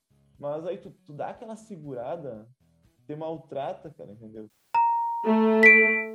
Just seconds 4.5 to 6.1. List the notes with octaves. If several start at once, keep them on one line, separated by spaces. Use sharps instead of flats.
A#5
A3
B6 D7